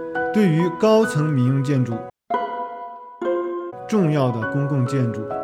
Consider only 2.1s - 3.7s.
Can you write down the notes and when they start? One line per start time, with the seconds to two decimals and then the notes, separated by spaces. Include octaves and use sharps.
2.30 B4 F5
3.21 F4 C5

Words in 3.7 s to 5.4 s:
重要的公共建筑，